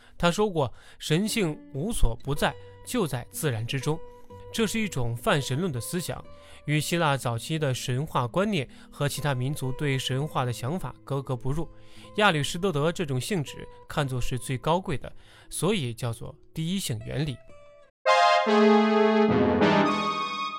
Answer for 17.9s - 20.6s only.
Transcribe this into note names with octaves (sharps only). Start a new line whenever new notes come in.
C5 D#5 F5 G#5 C6
A3 G#4
F2 G#2 B2
E3 G3 G#3 D4 D#4
C#6 D#6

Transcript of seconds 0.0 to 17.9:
他说过：“神性无所不在，就在自然之中。”这是一种泛神论的思想，与希腊早期的神话观念和其他民族对神话的想法格格不入。亚里士多德这种性质看作是最高贵的，所以叫做第一性原理。